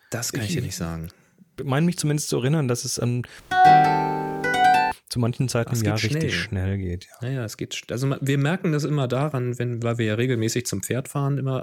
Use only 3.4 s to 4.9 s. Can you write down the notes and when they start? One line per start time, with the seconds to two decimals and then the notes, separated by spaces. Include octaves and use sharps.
3.51 F#4
3.65 D#3 G3 C4 G4
3.84 A4
4.44 B4
4.54 F#5
4.64 G5
4.74 A5